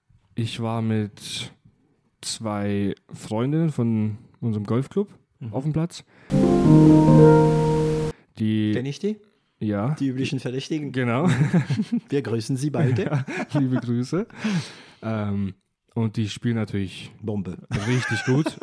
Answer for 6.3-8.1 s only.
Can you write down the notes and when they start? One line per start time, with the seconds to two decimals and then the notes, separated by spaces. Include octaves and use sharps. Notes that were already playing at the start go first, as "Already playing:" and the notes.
Already playing: D3 G3 C4
6.43 F4
6.65 D#3 A#3 D#4
6.86 D#4
7.08 D#3 A#3 C5
7.18 A#4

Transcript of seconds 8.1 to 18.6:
Die, Kenn ich die? ja, Die üblichen Verdächtigen. genau. Wir grüßen sie beide. Liebe Grüße. Ähm, und die spielen natürlich Bombe. richtig gut.